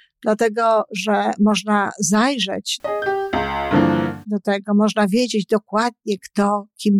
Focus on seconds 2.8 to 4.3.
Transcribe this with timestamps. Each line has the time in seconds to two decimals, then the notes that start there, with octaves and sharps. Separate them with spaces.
2.84 G#4 D#5
3.02 G4 G6
3.33 C#2
3.71 G2 D3 E3 F3 A#3